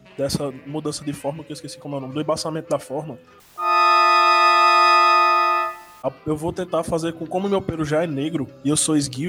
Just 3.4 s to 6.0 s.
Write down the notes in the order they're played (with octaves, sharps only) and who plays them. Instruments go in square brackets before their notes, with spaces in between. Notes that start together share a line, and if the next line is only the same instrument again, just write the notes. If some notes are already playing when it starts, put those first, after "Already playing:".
[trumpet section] F4 E5 A5 D#6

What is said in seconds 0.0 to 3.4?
dessa mudança de forma, que eu esqueci como é o nome, do embaçamento da forma.